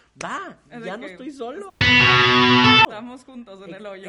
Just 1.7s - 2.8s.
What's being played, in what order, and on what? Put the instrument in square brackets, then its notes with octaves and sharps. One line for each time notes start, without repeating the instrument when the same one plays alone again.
[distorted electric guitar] B3
B2
A4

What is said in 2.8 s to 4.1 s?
Estamos juntos en el hoyo.